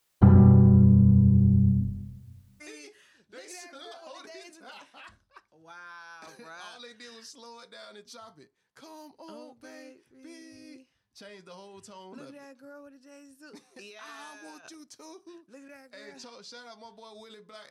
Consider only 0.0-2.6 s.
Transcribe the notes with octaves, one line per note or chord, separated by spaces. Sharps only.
E1 F#2 B2 G3